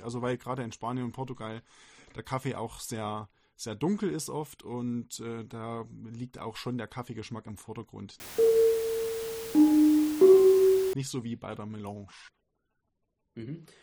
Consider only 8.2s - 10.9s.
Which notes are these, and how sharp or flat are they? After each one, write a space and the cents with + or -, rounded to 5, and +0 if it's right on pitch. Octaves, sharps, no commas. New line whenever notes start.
A4 +45
D#4 -40
F#4 +45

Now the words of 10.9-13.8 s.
Nicht so wie bei der Melange. Mhm.